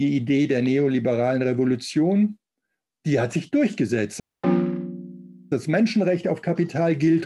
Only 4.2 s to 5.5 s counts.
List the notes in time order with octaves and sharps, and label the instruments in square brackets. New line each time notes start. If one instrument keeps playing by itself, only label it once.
[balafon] E3 F#3 B3 C#4 D4 F4